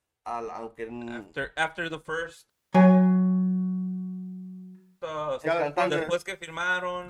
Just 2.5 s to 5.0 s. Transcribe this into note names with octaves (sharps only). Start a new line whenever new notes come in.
F#3 G#5